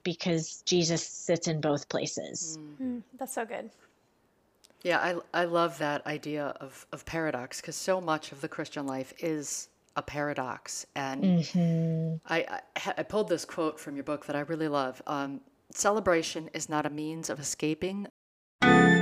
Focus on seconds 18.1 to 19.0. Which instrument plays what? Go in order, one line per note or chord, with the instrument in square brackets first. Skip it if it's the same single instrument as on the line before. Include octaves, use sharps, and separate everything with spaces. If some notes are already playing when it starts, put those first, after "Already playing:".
[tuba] C#2 [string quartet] F3 A4 A6 [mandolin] B3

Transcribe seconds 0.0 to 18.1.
because Jesus sits in both places. Mm. Mm, that's so good. Yeah, I, I love that idea of, of paradox because so much of the Christian life is a paradox. And mm-hmm. I, I, I, pulled this quote from your book that I really love. Um, Celebration is not a means of escaping